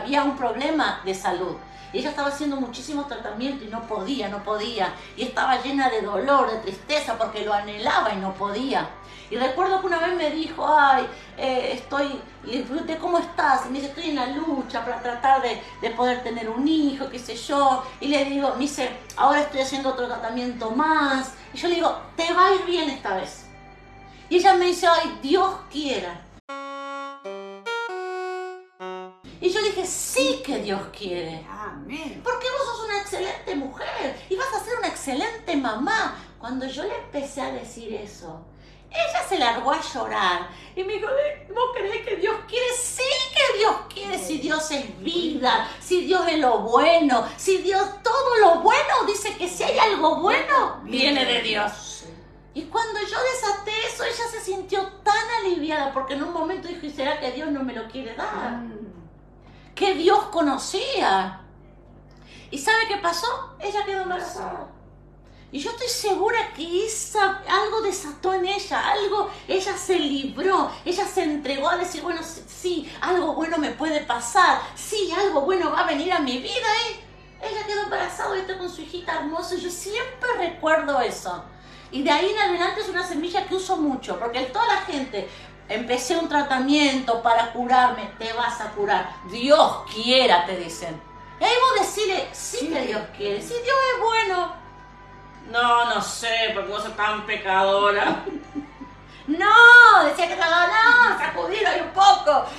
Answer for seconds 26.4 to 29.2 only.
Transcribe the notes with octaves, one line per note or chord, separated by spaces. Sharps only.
C#4
G3
A#4
F#4
F#3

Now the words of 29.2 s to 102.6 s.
Y yo dije, sí que Dios quiere. Amén. Porque vos sos una excelente mujer y vas a ser una excelente mamá. Cuando yo le empecé a decir eso, ella se largó a llorar y me dijo, ¿vos crees que Dios quiere? Sí que Dios quiere, si Dios es vida, si Dios es lo bueno, si Dios todo lo bueno, dice que si hay algo bueno, viene de Dios. Y cuando yo desaté eso, ella se sintió tan aliviada porque en un momento dijo, ¿y será que Dios no me lo quiere dar? Que Dios conocía. ¿Y sabe qué pasó? Ella quedó embarazada. Y yo estoy segura que esa, algo desató en ella, algo, ella se libró, ella se entregó a decir, bueno, sí, algo bueno me puede pasar, sí, algo bueno va a venir a mi vida. ¿eh? Ella quedó embarazada y está con su hijita hermosa. Yo siempre recuerdo eso. Y de ahí en adelante es una semilla que uso mucho, porque toda la gente, empecé un tratamiento para curarme, te vas a curar. Dios quiera, te dicen. Y ahí vos decirle, sí que Dios quiere, si Dios es bueno, no, no sé, porque vos sos tan pecadora. No, decía que estaba, no, sacudir ahí un poco.